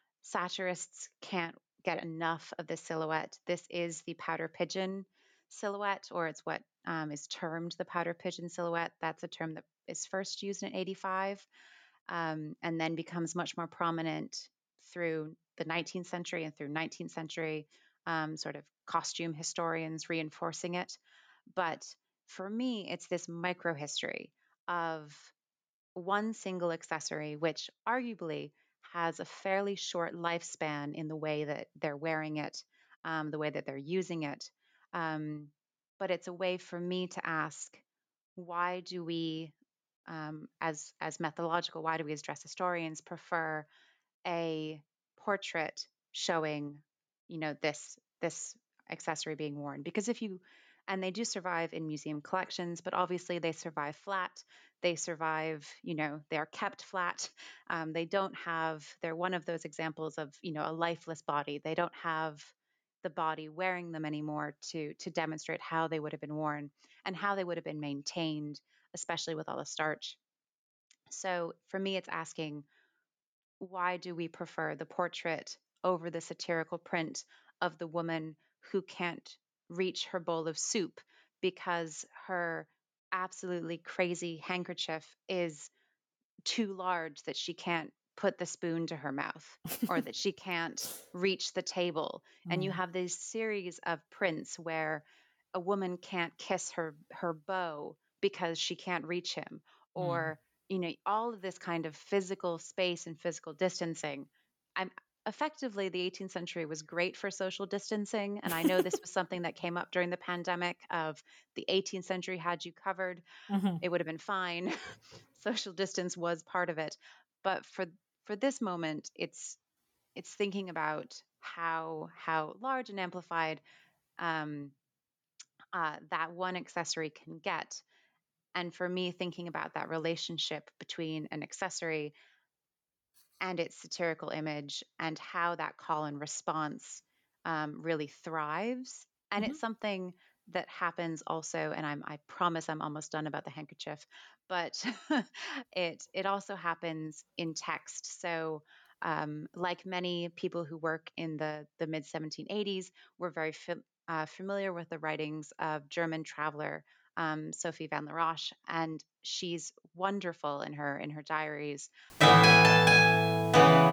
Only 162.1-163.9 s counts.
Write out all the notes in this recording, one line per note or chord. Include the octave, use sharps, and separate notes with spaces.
A2 E3 B3 E5
G#5
A5
G#5
C#3 E3 B3